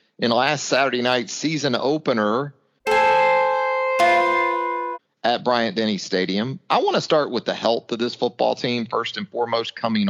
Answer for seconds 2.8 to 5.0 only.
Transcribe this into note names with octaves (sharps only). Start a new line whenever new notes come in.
A4 C5 G#5
F4 B4